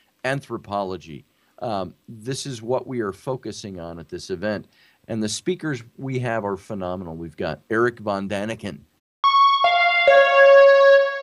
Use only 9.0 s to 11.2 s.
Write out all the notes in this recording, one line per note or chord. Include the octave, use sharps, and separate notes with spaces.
C#6
F5
C#5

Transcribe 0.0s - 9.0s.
anthropology, um, this is what we are focusing on at this event. And the speakers we have are phenomenal. We've got Erich von Daniken.